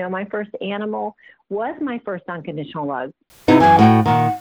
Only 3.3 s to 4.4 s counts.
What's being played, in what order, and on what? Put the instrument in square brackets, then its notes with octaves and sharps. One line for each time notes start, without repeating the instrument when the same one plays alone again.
[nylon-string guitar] C3 B3 D#4 [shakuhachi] E4
[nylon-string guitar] F#2 E3 [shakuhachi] G#5
[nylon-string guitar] A2 F#4 G5 [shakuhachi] F#5
[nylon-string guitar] A#2 D#3 [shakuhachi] F#5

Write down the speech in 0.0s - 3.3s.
know, my first animal was my first unconditional love.